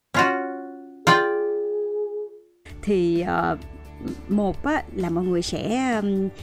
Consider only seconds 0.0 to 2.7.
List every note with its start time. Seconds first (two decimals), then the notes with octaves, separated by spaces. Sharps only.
0.14 C#4 F4 F#4
1.07 F4 G#4 D5 G5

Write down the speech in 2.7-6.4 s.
thì uh, một á, là mọi người sẽ um,